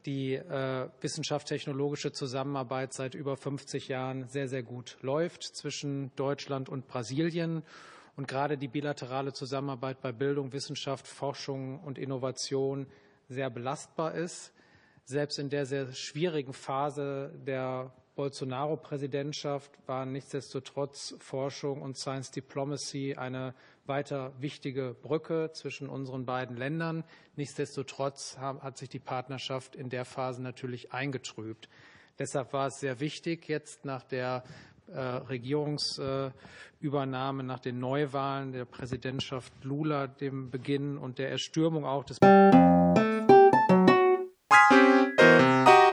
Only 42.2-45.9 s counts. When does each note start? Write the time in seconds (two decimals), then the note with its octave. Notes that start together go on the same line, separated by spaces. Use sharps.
42.22 G3
42.52 F2
42.96 A3
43.29 G4
43.53 A5
43.69 F#3
43.88 F#4
44.51 G#5 C6 D#6 F6 G#6 B6
44.70 C4 C#4 G4
45.18 E3 B3 F#4 A#4 C5 D#5
45.39 C3
45.66 F#4 G4 D#5 F#5 A#5 D#6